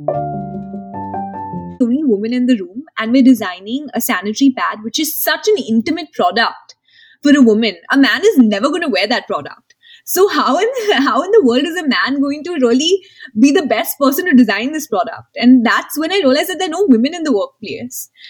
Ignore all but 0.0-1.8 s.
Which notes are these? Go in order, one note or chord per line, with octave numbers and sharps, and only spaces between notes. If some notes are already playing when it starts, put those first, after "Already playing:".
Already playing: D3
D5
D2 F5
G3
G3
G3
G2 A5
G3 G5
G2 A5
F2